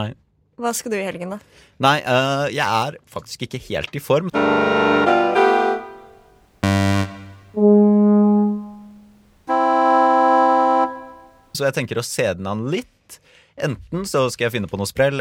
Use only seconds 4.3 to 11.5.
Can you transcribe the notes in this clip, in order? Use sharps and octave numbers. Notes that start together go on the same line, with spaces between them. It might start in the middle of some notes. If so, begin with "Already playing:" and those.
D2 G2 G#3 A3 D4 A#4
B2 G3 F4
A3 B3 F4 G4
G2
G#3
C4 E4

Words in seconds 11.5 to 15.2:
så jeg tenker å se den an litt. Enten så skal jeg finne på noe sprell,